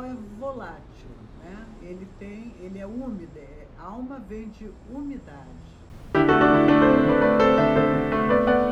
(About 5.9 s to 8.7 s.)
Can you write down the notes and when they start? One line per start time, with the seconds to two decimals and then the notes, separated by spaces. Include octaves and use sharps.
6.15 D3 E4 G4
6.28 F#4 A4
6.33 A3
6.41 D4 F#4
6.50 D3 E4
6.68 A3 D4
6.82 A4 C5
6.87 C4
6.97 C5
7.04 D3 B4 D5
7.21 A3 B4 D5
7.39 C4 A4 C5
7.57 D3 C5 E5
7.76 D3 A4 C5
7.93 D3
8.12 A3
8.29 B3 B4 D5
8.47 B3 D5 F#5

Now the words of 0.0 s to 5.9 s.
é volátil, né? Ele tem, ele é úmido, é, alma vem de umidade,